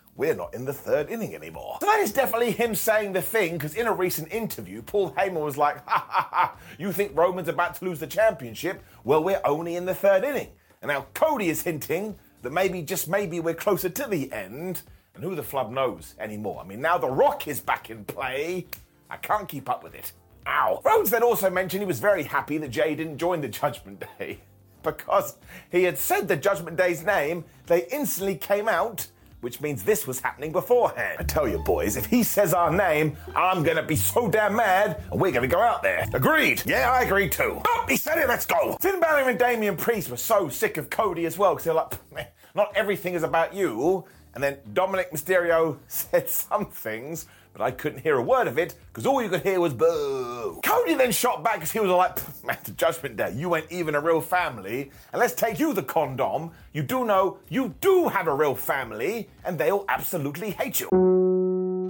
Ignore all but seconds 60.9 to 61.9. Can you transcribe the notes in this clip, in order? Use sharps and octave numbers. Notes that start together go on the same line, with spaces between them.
F#3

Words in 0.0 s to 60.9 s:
We're not in the third inning anymore. So that is definitely him saying the thing, because in a recent interview, Paul Heyman was like, ha ha ha, you think Roman's about to lose the championship? Well, we're only in the third inning. And now Cody is hinting that maybe, just maybe, we're closer to the end. And who the flub knows anymore? I mean, now The Rock is back in play. I can't keep up with it. Ow. Rhodes then also mentioned he was very happy that Jey didn't join the Judgment Day. Because he had said the Judgment Day's name, they instantly came out, which means this was happening beforehand. I tell you, boys, if he says our name, I'm gonna be so damn mad, and we're gonna go out there. Agreed? Yeah, I agree too. Oh, he said it, let's go. Finn Balor and Damian Priest were so sick of Cody as well, because they're like, not everything is about you. And then Dominik Mysterio said some things, but I couldn't hear a word of it because all you could hear was boo. Cody then shot back because he was like, man, the Judgment Day, you ain't even a real family. And let's take you, the condom. You do know you do have a real family, and they'll absolutely hate you.